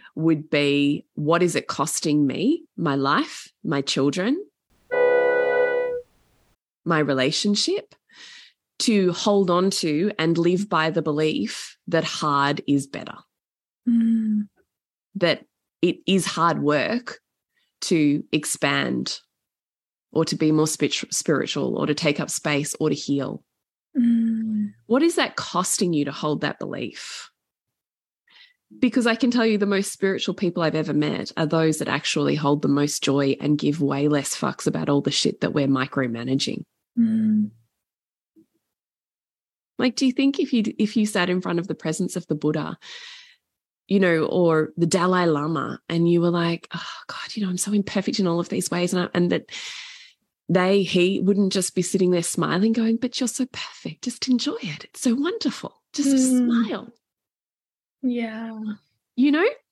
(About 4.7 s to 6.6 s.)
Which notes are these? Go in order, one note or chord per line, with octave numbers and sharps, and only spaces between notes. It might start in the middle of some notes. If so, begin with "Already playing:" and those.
C#2 F3 B4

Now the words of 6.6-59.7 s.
my relationship to hold on to and live by the belief that hard is better mm. that it is hard work to expand or to be more spiritual or to take up space or to heal? Mm. What is that costing you to hold that belief? because I can tell you the most spiritual people I've ever met are those that actually hold the most joy and give way less fucks about all the shit that we're micromanaging. Mm. Like, do you think if you if you sat in front of the presence of the Buddha, you know, or the Dalai Lama, and you were like, oh God, you know, I'm so imperfect in all of these ways, and I, and that they he wouldn't just be sitting there smiling, going, but you're so perfect, just enjoy it. It's so wonderful. Just Mm. smile. Yeah. You know?